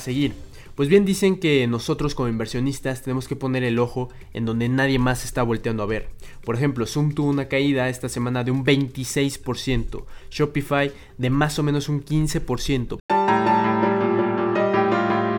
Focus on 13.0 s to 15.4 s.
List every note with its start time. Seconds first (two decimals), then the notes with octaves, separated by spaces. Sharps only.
13.10 G3 A5
13.28 A2 A#5
13.46 G3 A5
13.64 A2
13.83 G3
14.01 A#2
14.19 G3
14.38 A#2
14.55 G3 D#5
14.73 A2 G4
14.92 G3 F4
15.10 A2 F4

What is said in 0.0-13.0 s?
seguir? Pues bien dicen que nosotros como inversionistas tenemos que poner el ojo en donde nadie más está volteando a ver. Por ejemplo, Zoom tuvo una caída esta semana de un 26%, Shopify de más o menos un 15%,